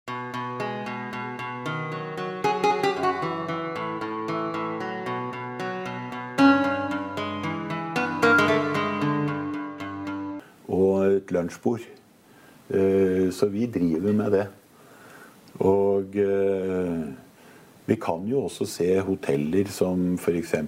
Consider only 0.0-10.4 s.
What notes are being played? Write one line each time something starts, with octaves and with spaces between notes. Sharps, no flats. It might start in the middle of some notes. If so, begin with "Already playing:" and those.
B2
B2
G#3
B2
B2
B2
D#3
F#3
F#3
F#3 G#4
G#4
F#3
G4
F#2
F#4
E3
E3
A2
A2
E3
A2
F#3
B2
B2
F#3
B2
B2
G2 C#4
G2
G2
G#3
E3
E3
G2 B3
G2 A#3
G#3
D3 A3
G2 G#3
D3
G2
G2
G2
G2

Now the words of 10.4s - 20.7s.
og et lunsjbord. Eh, så vi driver med det. Og eh, vi kan jo også se hoteller som f.eks.